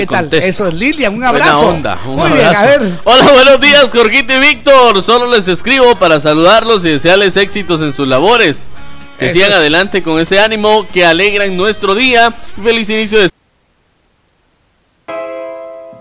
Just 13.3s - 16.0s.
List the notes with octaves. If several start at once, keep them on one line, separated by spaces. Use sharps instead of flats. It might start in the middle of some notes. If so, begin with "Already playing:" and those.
E4 G#4 C5 E5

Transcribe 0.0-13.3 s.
¿Qué tal? contesta. Eso es Lilian, un Buena abrazo. onda, un Muy abrazo. bien, a ver. Hola, buenos días, Jorgito y Víctor. Solo les escribo para saludarlos y desearles éxitos en sus labores. Que Eso sigan adelante con ese ánimo que alegran nuestro día. Feliz inicio de